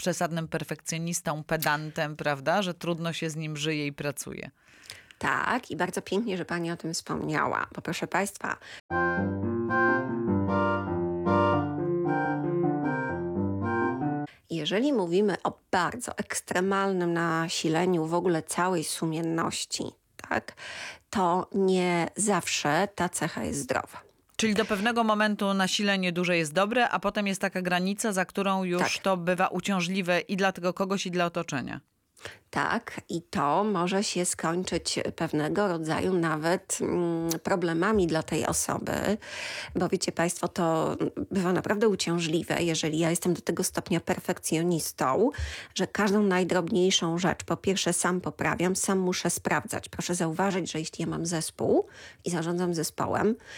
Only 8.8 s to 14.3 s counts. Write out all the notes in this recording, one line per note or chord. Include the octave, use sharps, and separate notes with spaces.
F2 F4 C5 G5
G2
A#2
A#2 F4 C5 G5
C3
A#2
G2
G2 F4 A#4 D5 F5
F2
G2 F4 A#4 D5 F5
D3
F3
D3 C4 A#4 G5
D3
F3
D3
C3 C4 A#4 G5
F2
G2
A#2 F4 A#4 G5
C3
D3